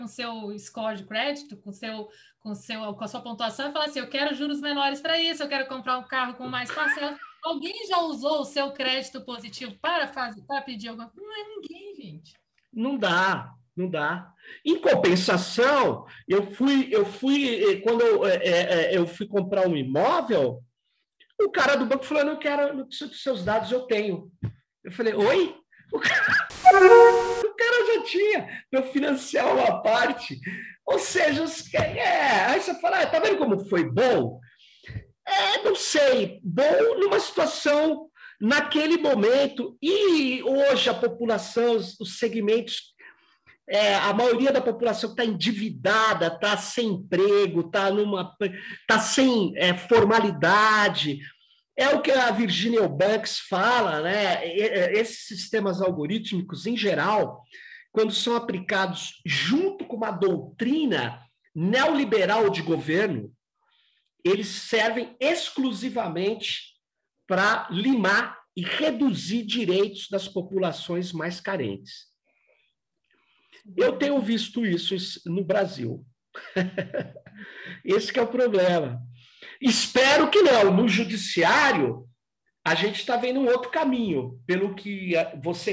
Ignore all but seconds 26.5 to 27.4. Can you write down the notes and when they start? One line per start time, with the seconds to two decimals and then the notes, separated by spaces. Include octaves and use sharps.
26.64 F#5
26.72 G4
26.80 F#4
26.88 A#4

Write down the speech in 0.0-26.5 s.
com seu score de crédito, com seu com seu com a sua pontuação e falar assim, eu quero juros menores para isso, eu quero comprar um carro com mais parcelas. Alguém já usou o seu crédito positivo para fazer para pedir alguma coisa? Não é ninguém, gente. Não dá, não dá. Em compensação, eu fui eu fui eh, quando eu, é, é, eu fui comprar um imóvel, o cara do banco falou, não quero, não preciso dos seus dados, eu tenho. Eu falei, oi? O cara,